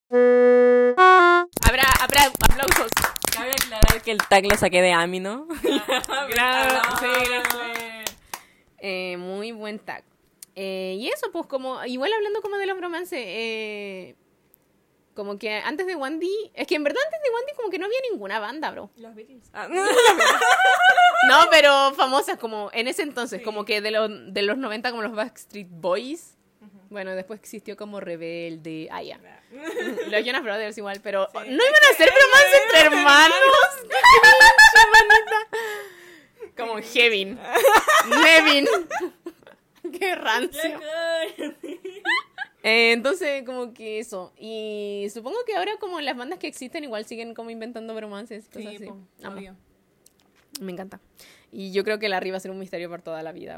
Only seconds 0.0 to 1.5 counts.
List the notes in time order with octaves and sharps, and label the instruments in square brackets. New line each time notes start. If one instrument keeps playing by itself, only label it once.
[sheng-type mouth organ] B3
[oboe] F#4
F4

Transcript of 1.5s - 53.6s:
Habrá, habrá aplausos. Cabe aclarar que el tag lo saqué de Ami, ¿no? Claro, sí, Eh, muy buen tag. Eh, y eso, pues, como, igual hablando como de los romances, eh, como que antes de Wandy, es que en verdad antes de Wandy como que no había ninguna banda, bro. Los Beatles. No, pero famosas como en ese entonces, como que de, los de los 90 como los Backstreet Boys. Bueno, después existió como Rebelde. Ah, ya. Los Jonas Brothers igual, pero no iban a hacer romance entre hermanos. Como Kevin. Nevin. Qué rancio. Eh, entonces, como que eso. Y supongo que ahora como las bandas que existen igual siguen como inventando bromances cosas Sí, así. po, Amo. obvio. Me encanta. Y yo creo que la arriba va a ser un misterio por toda la vida,